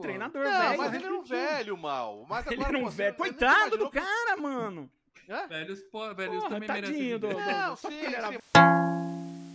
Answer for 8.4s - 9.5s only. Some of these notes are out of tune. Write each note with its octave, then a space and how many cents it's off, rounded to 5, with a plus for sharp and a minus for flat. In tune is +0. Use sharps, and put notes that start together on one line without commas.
F3 -35 C#4 +0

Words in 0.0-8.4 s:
treinador não, velho. Mas ele era um velho, mal. Mas agora, ele era um velho. Coitado do cara, mano. É? Velhos, pô, velhos Porra, também merecem. Do, não, sim, ele era sim, velho.